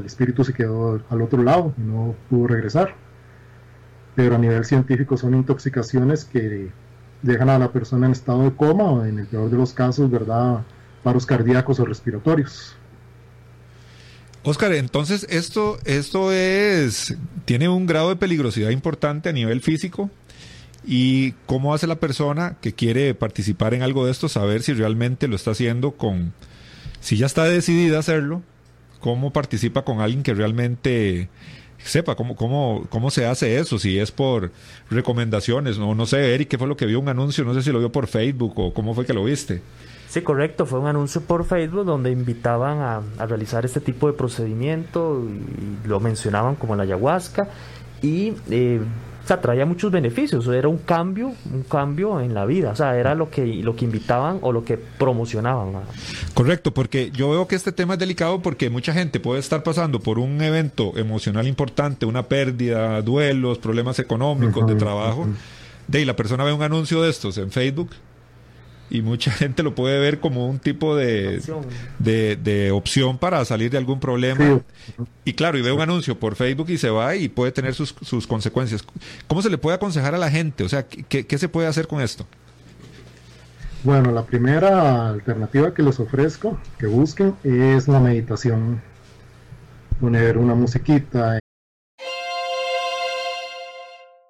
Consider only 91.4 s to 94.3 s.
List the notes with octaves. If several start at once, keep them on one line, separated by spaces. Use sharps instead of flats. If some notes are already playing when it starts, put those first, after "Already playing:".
C5 F5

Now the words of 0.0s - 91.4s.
espíritu se quedó al otro lado y no pudo regresar. Pero a nivel científico son intoxicaciones que dejan a la persona en estado de coma o en el peor de los casos, ¿verdad? Paros cardíacos o respiratorios. Oscar, entonces esto, esto es, tiene un grado de peligrosidad importante a nivel físico. ¿Y cómo hace la persona que quiere participar en algo de esto saber si realmente lo está haciendo con, si ya está decidida a hacerlo, cómo participa con alguien que realmente sepa cómo, cómo, cómo se hace eso, si es por recomendaciones, no, no sé, Eric, ¿qué fue lo que vio un anuncio? No sé si lo vio por Facebook o cómo fue que lo viste. Sí, correcto, fue un anuncio por Facebook donde invitaban a, a realizar este tipo de procedimiento y lo mencionaban como la ayahuasca y eh, o sea, traía muchos beneficios, era un cambio, un cambio en la vida, o sea, era lo que, lo que invitaban o lo que promocionaban. Correcto, porque yo veo que este tema es delicado porque mucha gente puede estar pasando por un evento emocional importante, una pérdida, duelos, problemas económicos, de trabajo, de y la persona ve un anuncio de estos en Facebook y mucha gente lo puede ver como un tipo de opción, de, opción para salir de algún problema. Y claro, y ve un anuncio por Facebook y se va y puede tener sus, sus consecuencias. ¿Cómo se le puede aconsejar a la gente? O sea, ¿qué, ¿qué, se puede hacer con esto? Bueno, la primera alternativa que les ofrezco, que busquen, es la meditación. Poner una musiquita,